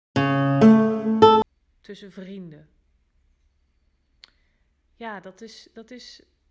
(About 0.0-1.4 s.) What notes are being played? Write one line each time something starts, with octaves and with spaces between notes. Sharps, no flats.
C#3
A3
A4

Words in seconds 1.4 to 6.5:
tussen vrienden. Ja, dat is. Dat is